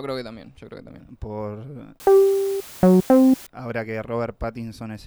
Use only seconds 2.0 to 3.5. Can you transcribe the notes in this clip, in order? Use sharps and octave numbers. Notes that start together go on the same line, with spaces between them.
G4
F#3
C4